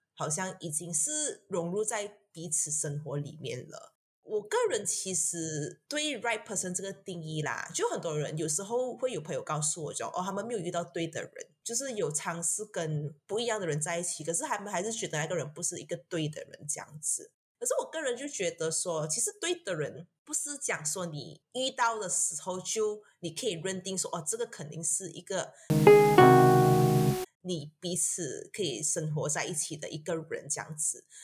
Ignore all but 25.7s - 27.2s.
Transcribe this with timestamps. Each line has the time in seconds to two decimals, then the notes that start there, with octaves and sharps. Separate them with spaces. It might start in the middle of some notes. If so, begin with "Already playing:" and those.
Already playing: C#2 D#3
25.87 G#4
26.18 C#2 C3 D#3 F#4